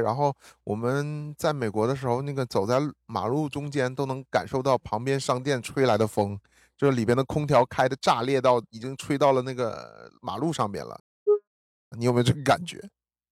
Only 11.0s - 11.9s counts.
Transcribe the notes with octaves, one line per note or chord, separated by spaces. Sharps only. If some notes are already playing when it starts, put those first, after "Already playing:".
G#4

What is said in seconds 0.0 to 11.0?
然后我们在美国的时候，那个走在马路中间都能感受到旁边商店吹来的风，就是里边的空调开的炸裂到已经吹到了那个马路上面了。